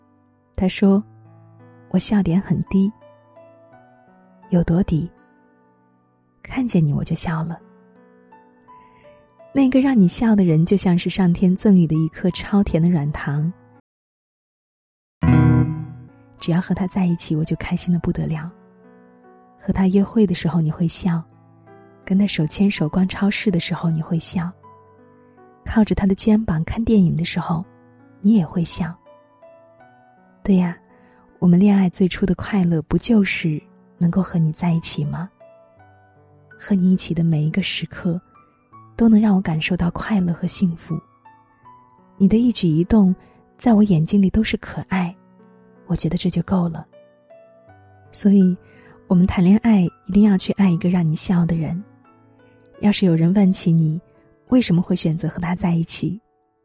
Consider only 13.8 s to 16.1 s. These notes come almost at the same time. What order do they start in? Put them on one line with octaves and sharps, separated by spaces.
E2 B2 D#3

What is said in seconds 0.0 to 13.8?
他说：“我笑点很低，有多低？看见你我就笑了。那个让你笑的人，就像是上天赠予的一颗超甜的软糖。”